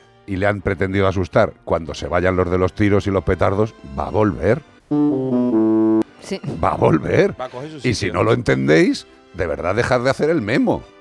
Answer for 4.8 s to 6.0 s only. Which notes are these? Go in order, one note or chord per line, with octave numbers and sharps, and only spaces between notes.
D3
C3
B2
A2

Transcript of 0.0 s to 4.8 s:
y le han pretendido asustar, cuando se vayan los de los tiros y los petardos, va a volver,